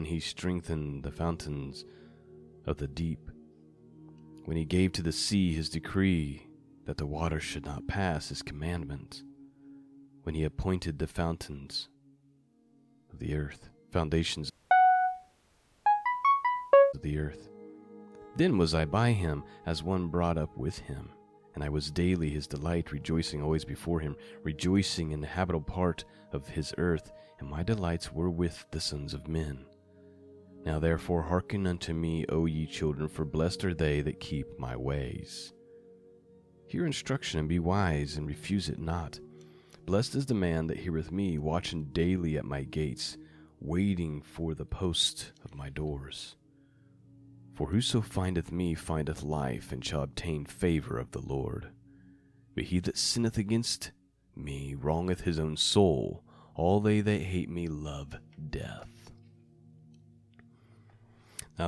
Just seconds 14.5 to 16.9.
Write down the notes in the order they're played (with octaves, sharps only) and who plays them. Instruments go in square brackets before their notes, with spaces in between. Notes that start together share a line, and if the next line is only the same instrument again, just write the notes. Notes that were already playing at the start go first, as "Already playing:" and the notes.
[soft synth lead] F#5
G#5
B5
C#6
B5
C#5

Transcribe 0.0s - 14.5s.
he strengthened the fountains of the deep, when he gave to the sea his decree that the waters should not pass his commandment, when he appointed the fountains of the earth, foundations